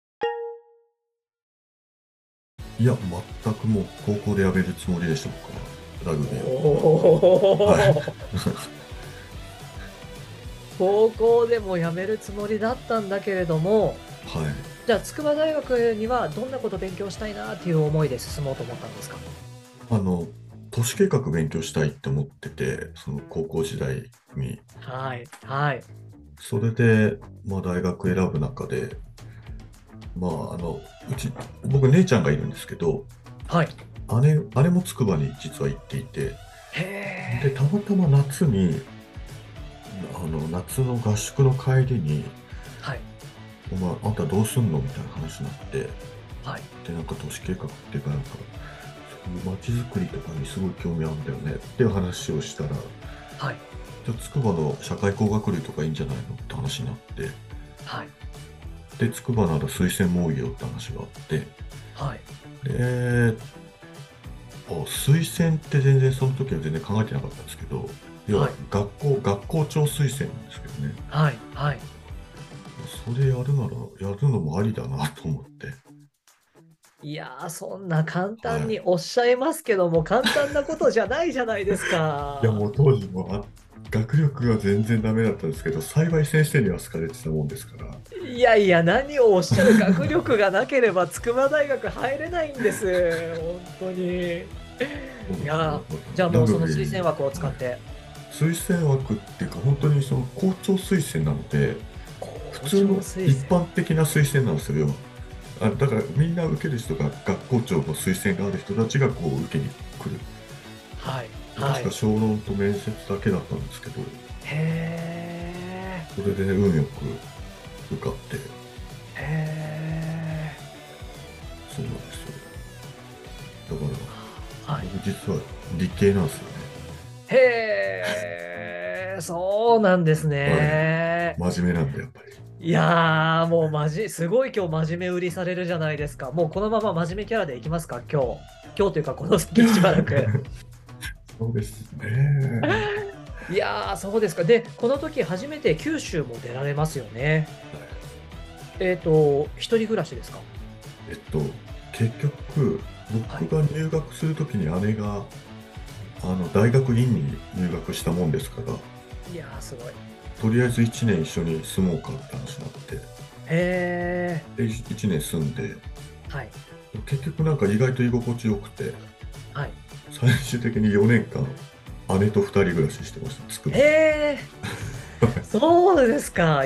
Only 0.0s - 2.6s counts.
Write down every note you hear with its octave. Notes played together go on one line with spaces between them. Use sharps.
A#4 G#5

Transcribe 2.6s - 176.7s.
ー、いや全くもう高校でやめるつもりでした僕は。ラグビー。をおはい。高校でも辞めるつもりだったんだけれどもはい。じゃあ筑波大学にはどんなこと勉強したいなっていう思いで進もうと思ったんですか？あの都市計画勉強したいって思っててその高校時代に。はいはい。それで、まあ、大学選ぶ中でまああのうち僕姉ちゃんがいるんですけどはい。姉姉も筑波に実は行っていてへでたまたま夏にあの夏の合宿の帰りにーはい「お前あんたどうすんの?」みたいな話になってはい。でなんか都市計画っていうかなんか街づくりとかにすごい興味あるんだよね。っていう話をしたらはい。じゃあ筑波の社会工学類とかいいんじゃないの？って話になって。はい。で筑波なら推薦も多いよって話があって。はい。であ推薦って全然その時は全然考えてなかったんですけど要ははい。学校、学校長推薦なんですけどね。はいはい。それやるならやるのもありだなと思っていやー、そんな簡単におっしゃいますけども、簡単なことじゃないじゃないですか。いやもう当時もあ学力は全然ダメだったんですけど幸い先生には好かれてたもんですからいやいや、何をおっしゃる学力がなければ筑波大学入れないんです。本当に。いやじゃあもうその推薦枠を使って。推薦枠っていうか本当にその校長推薦なので普普通の一般的な推薦なんですよあだからみんな受ける人が学校長の推薦がある人たちがこう受けに来るはい。はい。確か小論と面接だけだったんですけどへそれで運よく受かってー。へそうなんですよだからー。はい。僕実は理系なんですよねへー。そうなんですね。真面目なんでやっぱりいやー、もうまじ、すごい今日真面目売りされるじゃないですか。もうこのまま真面目キャラでいきますか、今日。今日というか、この先しばらく。そうですねいやー、そうですか。で、この時初めて九州も出られますよね。えっ、と、一人暮らしですか？えっと結局僕が入学するときに姉があの大学院に入学したもんですから。いやーすごい。とりあえず1年一緒に住もうかって話になって。へで1年住んで。えはい。結局なんか意外と居心地よくて。はい。最終的に4年間 姉と2人暮らししてましたつくばへえ そうですか。